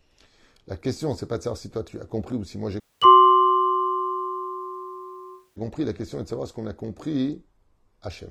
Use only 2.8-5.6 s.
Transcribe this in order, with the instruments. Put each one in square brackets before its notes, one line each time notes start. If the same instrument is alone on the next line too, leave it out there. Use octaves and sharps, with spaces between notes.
[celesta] F#4 C6 D6 F#7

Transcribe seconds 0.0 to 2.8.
La question, c'est pas de savoir si toi tu as compris ou si moi j'ai